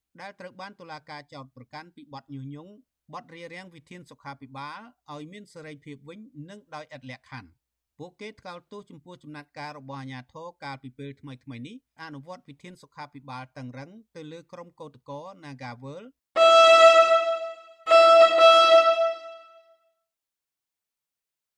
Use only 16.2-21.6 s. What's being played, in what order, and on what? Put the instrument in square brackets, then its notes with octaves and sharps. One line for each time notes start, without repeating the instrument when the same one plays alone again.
[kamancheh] E5
E5
E5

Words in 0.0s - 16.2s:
ដែលត្រូវបានតុលាការចោទប្រកាន់ពីបទញុះញង់បទរារាំងវិធានសុខាភិបាលឲ្យមានសេរីភាពវិញនិងដោយឥតលក្ខខណ្ឌ ពួកគេថ្កោលទោសចំពោះចំណាត់ការរបស់អាជ្ញាធរកាលពីពេលថ្មីៗនេះអនុវត្តវិធានសុខាភិបាលតឹងរឹងទៅលើក្រុមកោតក្រ Nagavel